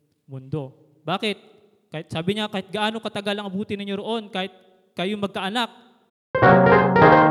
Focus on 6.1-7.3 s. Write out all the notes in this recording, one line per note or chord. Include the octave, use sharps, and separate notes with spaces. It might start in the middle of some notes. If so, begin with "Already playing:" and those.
C5
C3 F#3 A#3 F#4 A#4
A#4
G#4 C5
A#4
D#3 G#4 C5
A#3
C5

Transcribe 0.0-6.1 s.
mundo. Bakit? Kahit sabi niya, kahit gaano katagal ang abutin ninyo roon, kahit kayo magkaanak,